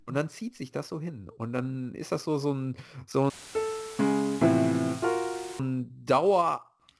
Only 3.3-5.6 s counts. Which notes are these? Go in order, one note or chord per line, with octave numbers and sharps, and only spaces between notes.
A4
C#3 G#3
A2 C3 E3 F3 B3
F4 F#4 A#4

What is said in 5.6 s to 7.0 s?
ein Dauer